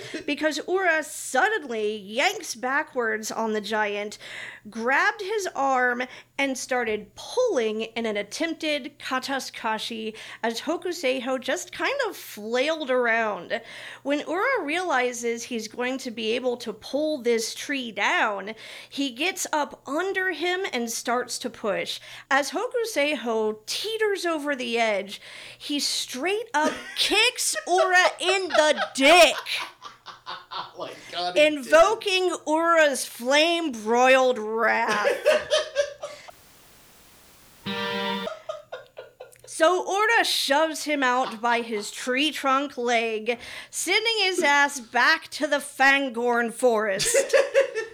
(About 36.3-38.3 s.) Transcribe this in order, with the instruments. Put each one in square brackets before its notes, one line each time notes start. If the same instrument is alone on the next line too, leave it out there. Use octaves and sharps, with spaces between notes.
[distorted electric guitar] G3 [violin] A#4 D5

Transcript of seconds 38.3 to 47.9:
So Ura shoves him out by his tree trunk leg, sending his ass back to the Fangorn forest.